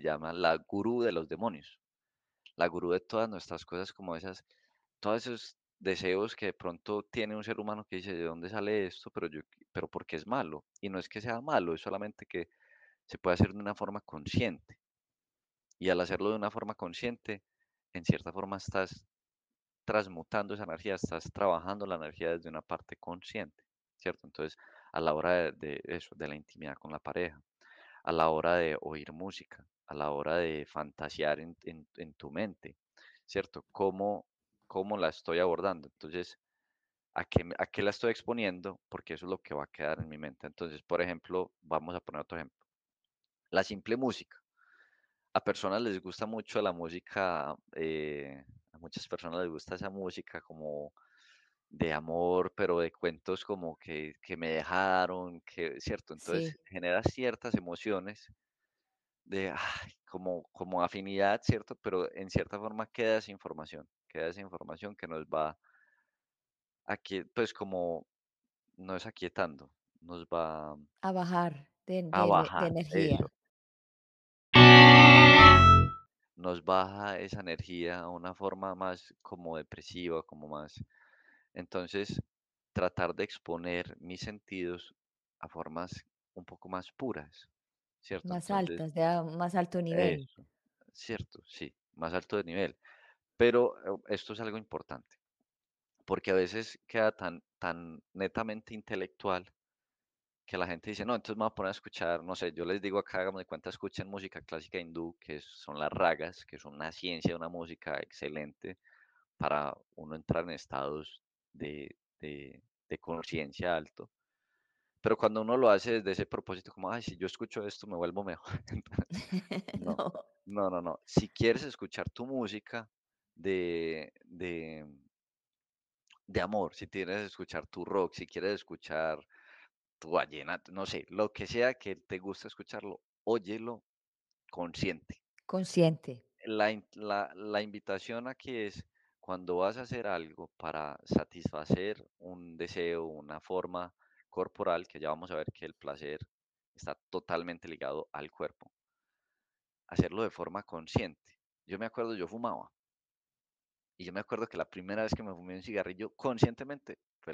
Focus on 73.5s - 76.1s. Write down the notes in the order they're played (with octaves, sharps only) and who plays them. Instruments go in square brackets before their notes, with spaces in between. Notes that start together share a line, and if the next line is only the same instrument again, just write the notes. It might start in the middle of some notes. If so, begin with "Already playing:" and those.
[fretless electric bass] B2 [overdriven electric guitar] C#4 F#4 [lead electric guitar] D4
[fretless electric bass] F1 [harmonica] E5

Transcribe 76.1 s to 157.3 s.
Nos baja esa energía a una forma más como depresiva, como más. Entonces, tratar de exponer mis sentidos a formas un poco más puras, ¿cierto? Más altas, de más alto nivel. cierto, sí, más alto de nivel. Pero eh, esto es algo importante, porque a veces queda tan, tan netamente intelectual que la gente dice, no, entonces me voy a poner a escuchar, no sé, yo les digo acá, hagamos de cuenta, escuchen música clásica hindú, que son las ragas, que son una ciencia, una música excelente para uno entrar en estados de, de, conciencia alto. Pero cuando uno lo hace desde ese propósito, como, ay, si yo escucho esto me vuelvo mejor. no, no, no, no. Si quieres escuchar tu música de, de, de amor, si quieres escuchar tu rock, si quieres escuchar tu ballena, no sé, lo que sea que te guste escucharlo, óyelo consciente. Consciente. La, la, la invitación aquí es cuando vas a hacer algo para satisfacer un deseo, una forma corporal, que ya vamos a ver que el placer está totalmente ligado al cuerpo, hacerlo de forma consciente. Yo me acuerdo, yo fumaba. Y yo me acuerdo que la primera vez que me fumé un cigarrillo conscientemente fue